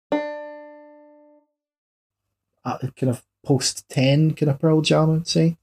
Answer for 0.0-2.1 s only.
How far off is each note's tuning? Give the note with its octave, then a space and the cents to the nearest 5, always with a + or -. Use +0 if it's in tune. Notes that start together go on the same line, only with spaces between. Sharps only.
D4 +20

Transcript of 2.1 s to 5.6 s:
kind of post ten kind of Pearl Jam, I'd say.